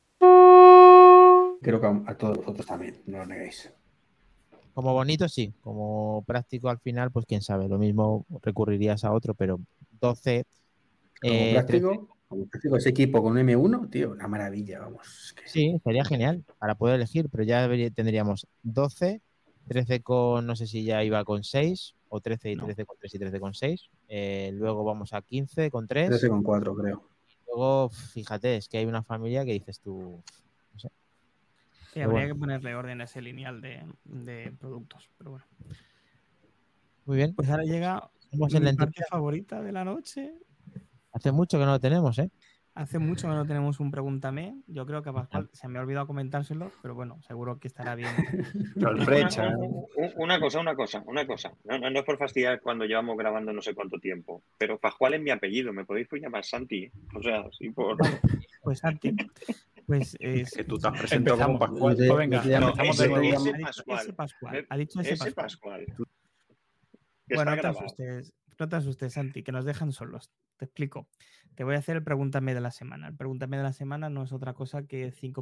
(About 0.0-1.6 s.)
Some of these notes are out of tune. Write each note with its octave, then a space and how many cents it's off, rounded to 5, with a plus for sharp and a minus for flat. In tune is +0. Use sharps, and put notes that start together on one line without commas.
F#4 -30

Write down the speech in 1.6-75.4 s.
creo que a, a todos vosotros también, no lo neguéis. Como bonito, sí. Como práctico al final, pues quién sabe. Lo mismo recurrirías a otro, pero 12. Como eh, práctico, como práctico, ese equipo con M1, tío, una maravilla, vamos. Sí, sería genial para poder elegir, pero ya tendríamos 12, 13 con, no sé si ya iba con 6, o 13 y 13 con 3 y 13 con 6. Eh, luego vamos a 15 con 3. 13 con 4, creo. luego, fíjate, es que hay una familia que dices tú, no. Sí, habría que ponerle orden a ese lineal de, de productos, pero bueno. Muy bien. Pues ahora llega mi parte favorita de la noche. Hace mucho que no lo tenemos, ¿eh? Hace mucho que no tenemos un pregúntame. Yo creo que a Pascual se me ha olvidado comentárselo, pero bueno, seguro que estará bien. una, cosa, una cosa, una cosa. No, no, es por fastidiar cuando llevamos grabando no sé cuánto tiempo, pero Pascual es mi apellido, me podéis llamar Santi. O sea, sí por. Pues Santi. Pues es, que tú te has presentado como Pascual. Pues venga, ese, Pascual. Ha dicho ese, Pascual. Bueno, no te, asustes, no te asustes, Santi, que nos dejan solos. Te explico. Te voy a hacer el pregúntame de la semana. El pregúntame de la semana no es otra cosa que cinco